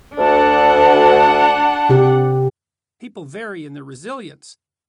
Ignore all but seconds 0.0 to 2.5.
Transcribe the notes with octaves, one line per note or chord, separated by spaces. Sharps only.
D2 D4 F#5 A5
C3 G4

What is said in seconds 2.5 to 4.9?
People vary in their resilience.